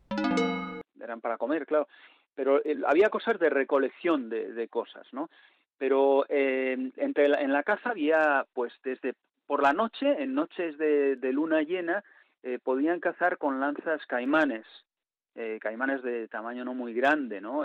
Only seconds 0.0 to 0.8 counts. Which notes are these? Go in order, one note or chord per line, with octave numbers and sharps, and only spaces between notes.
G#3
D#4
C4
F#3
A#4